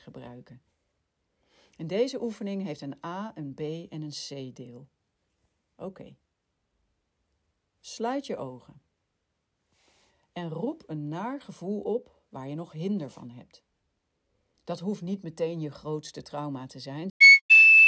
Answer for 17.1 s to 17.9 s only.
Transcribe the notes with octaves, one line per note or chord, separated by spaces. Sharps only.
C#7
E7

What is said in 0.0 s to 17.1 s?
gebruiken. En deze oefening heeft een A, een B en een C-deel. Oké. Sluit je ogen. En roep een naar gevoel op waar je nog hinder van hebt. Dat hoeft niet meteen je grootste trauma te zijn.